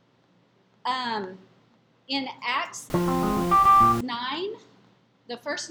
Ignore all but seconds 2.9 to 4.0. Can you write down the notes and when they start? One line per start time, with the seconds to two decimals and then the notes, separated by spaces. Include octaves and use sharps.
2.94 F3
3.08 C4
3.23 G#3
3.36 F3
3.51 G4
3.65 G4
3.80 A#2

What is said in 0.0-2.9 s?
Um, in Acts